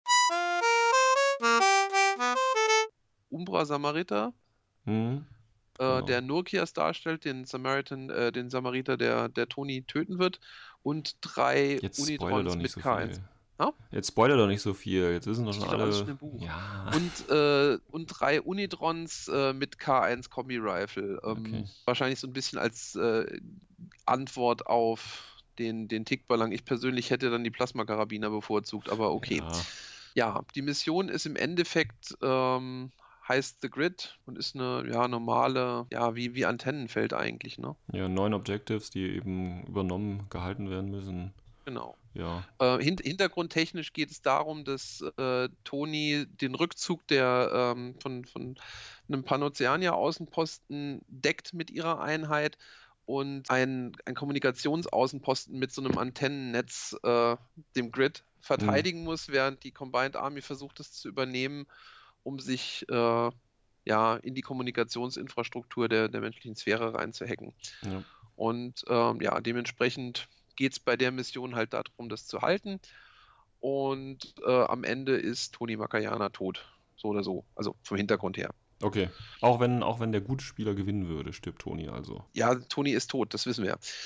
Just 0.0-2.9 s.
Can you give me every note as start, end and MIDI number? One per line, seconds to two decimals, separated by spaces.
0.09 0.26 83
0.30 0.61 65
0.61 0.90 70
0.92 1.11 72
1.16 1.32 73
1.42 1.58 58
1.60 1.83 67
1.93 2.11 67
2.19 2.34 59
2.35 2.51 72
2.55 2.64 69
2.68 2.81 69